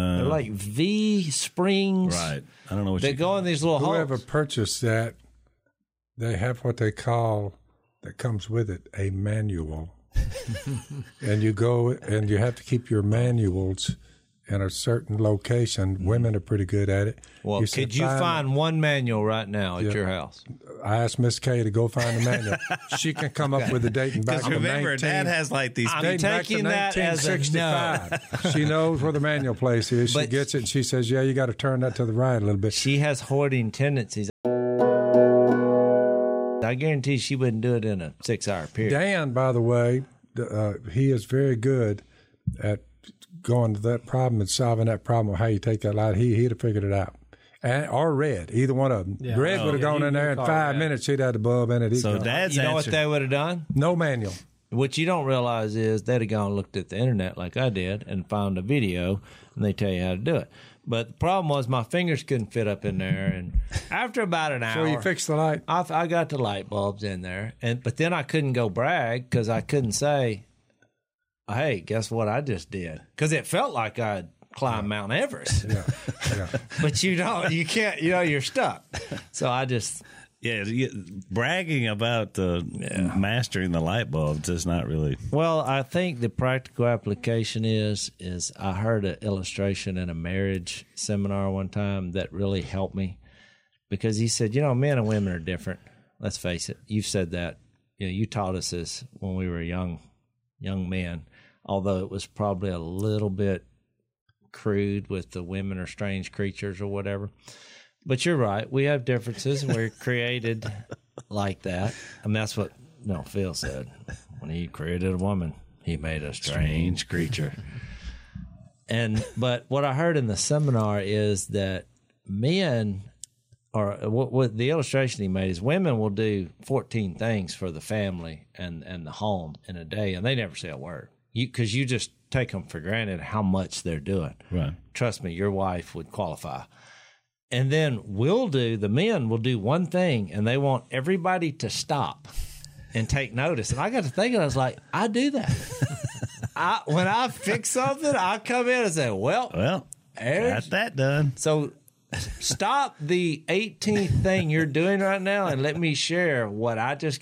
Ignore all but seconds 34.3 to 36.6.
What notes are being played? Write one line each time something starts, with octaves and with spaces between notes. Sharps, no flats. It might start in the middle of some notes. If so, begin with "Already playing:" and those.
B2
G#3 B3 F#4
B2
G#3 B3 F#4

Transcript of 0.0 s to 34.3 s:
They're like V springs. right. I don't know what They you go in these little Whoever holes. purchased that, they have what they call that comes with it a manual, and you go and you have to keep your manuals in a certain location. Women are pretty good at it. Well, said could you find one manual right now at Yeah. your house? I asked Miss Kay to go find the manual. she can come up with the dating back Because to remember, 19, Dad has like these. I'm dating back to taking that as a no. she knows where the manual place is. She But- gets it and she says, "Yeah, you got to turn that to the right a little bit." She has hoarding tendencies.